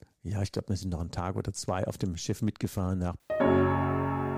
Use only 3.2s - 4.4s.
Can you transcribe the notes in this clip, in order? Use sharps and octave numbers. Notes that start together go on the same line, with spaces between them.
D#5
F#1 F#2 C#3 C#5